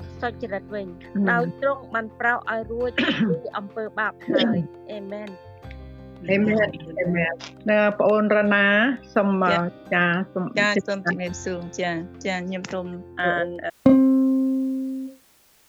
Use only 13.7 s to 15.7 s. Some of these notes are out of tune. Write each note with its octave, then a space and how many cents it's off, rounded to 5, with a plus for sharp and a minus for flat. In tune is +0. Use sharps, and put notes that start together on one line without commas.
C4 +15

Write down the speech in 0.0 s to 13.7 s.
សុចរិតវិញដោយទ្រង់បានប្រោសឲ្យរួចពីអំពើបាបហើយអេមែនអេមែនអេមែននៅបងអូនរណាសូមចាសូមចាសូមជំរាបសួរចាចាខ្ញុំសូមអាន